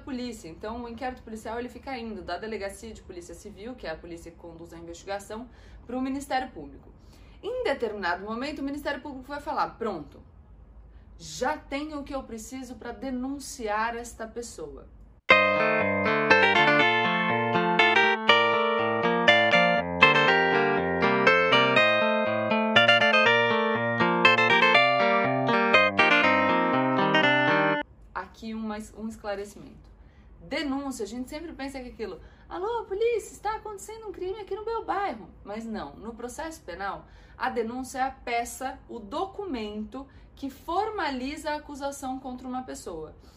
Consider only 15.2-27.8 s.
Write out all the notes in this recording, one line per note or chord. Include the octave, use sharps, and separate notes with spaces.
G2 C5 D#5
D#3 A3
G2
D3 A3
G2 A4 C5
G4 A#4
D3 A3 F4 A4
D4 F4
A#2 F4 A4
F3 A3
A#2
F3 A3
A2 F4 A4
G4 A#4
A3
A2 A#4 D5
A3
A2
F3 A#3
A2 D5 F5
F3 A#3 D5 F5
F2
D3 G3 A#3 A4 C5
A4 C5
F2 G4 A#4
D3 G3 A#3
F2
C3 G3 A#3
F2 A4 C5
C3 G3 A#3 A#4 D5
A2 C5 D#5
A3
A2
A3
A#2 D5 F5
D5 F5
A3 D5 F5
C5 D#5
A#2 A#4 D5
A3
A#2
F3 A#3
A#2 A4 C5
A4 C5
F3 A#3 G4 A#4
A4 C5
C3 D5 F5
G3 A#3
C3
G3 A#3
G2 C5 D#5
F3 A#3 D#4 G4
D4 F4
G2 C4 D#4
F3 A#3
C3
D#3 G3
D#4
C3 D4
D#3 G3